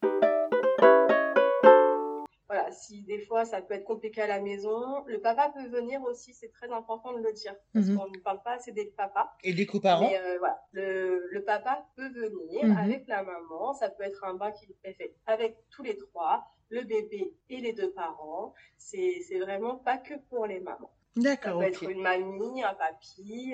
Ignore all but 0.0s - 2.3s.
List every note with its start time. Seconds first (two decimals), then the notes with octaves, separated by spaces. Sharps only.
0.02 D#4 G4 B4
0.22 D5 E5
0.52 B4
0.63 C5
0.78 D5
0.82 C#4 E4 G4 B4 C#5
1.09 C#5 D#5
1.36 B4 C#5
1.63 D4 F#4 A4 C5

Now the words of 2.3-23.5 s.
voilà, si des fois ça peut être compliqué à la maison, le papa peut venir aussi, c'est très important de le dire, parce Mhm. qu'on ne parle pas assez des papas. Et des coparents Mais euh, voilà, le, le papa peut venir Mhm. avec la maman. Ça peut être un bain qui est fait avec tous les trois, le bébé et les deux parents. C'est c'est vraiment pas que pour les mamans. Ça D'accord, peut ok. être une mamie, un papy.